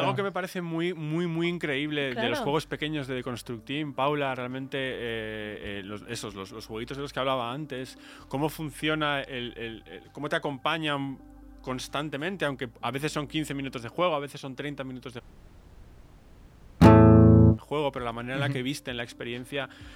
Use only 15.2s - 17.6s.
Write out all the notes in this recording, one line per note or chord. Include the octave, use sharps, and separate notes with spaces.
E2 A2 A3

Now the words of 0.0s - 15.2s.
algo que me parece muy, muy, muy increíble de los juegos pequeños de Construct Team. Paula, realmente, eh, eh, los, esos, los, los jueguitos de los que hablaba antes, cómo funciona, el, el- el- cómo te acompañan constantemente, aunque a veces son 15 minutos de juego, a veces son 30 minutos de